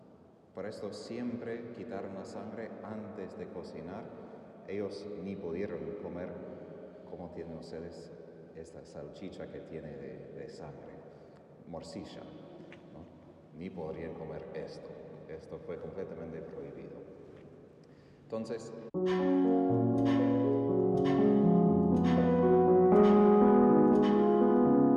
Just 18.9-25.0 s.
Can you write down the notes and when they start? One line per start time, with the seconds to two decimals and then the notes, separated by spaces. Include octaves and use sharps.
18.94 F#3
19.19 C#4
19.44 A#3
19.69 A#2
19.94 C#4
20.19 B4
20.44 G#4
20.68 F#3
20.93 C#3
21.18 G#3
21.43 F3
21.67 F2
21.92 B3
22.18 B4
22.43 F#4
22.67 F#3
22.92 G#3
23.16 F#4
23.41 B3
23.66 D#3
23.91 G#3
24.16 F4
24.41 B3
24.65 C#3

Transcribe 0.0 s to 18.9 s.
Por esto siempre quitaron la sangre antes de cocinar. Ellos ni pudieron comer, como tienen ustedes, esta salchicha que tiene de, sangre, morcilla. Ni podrían comer esto. Esto fue completamente prohibido. Entonces,